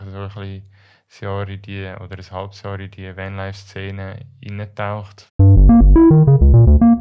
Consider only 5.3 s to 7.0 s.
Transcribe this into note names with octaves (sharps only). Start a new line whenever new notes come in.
G2
G1
A#3
G1
E4
D#3
C#3
C#2
A#2
D2
A#3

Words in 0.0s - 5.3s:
so ein bisschen Jahr in die, oder ein halbes Jahr in die Vanlife-Szene eingetaucht,